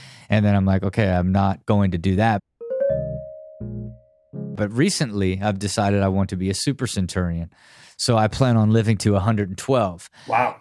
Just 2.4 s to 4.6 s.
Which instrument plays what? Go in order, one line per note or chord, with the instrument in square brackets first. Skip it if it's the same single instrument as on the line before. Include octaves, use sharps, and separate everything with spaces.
[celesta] A#4
C5
C#5
[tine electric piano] C#2 C3 D#3 G3 [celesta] D#5
[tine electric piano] A#1 A#2 G#3
C#3 F3 G#3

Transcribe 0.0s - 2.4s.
And then i'm like okay i'm not going to do that.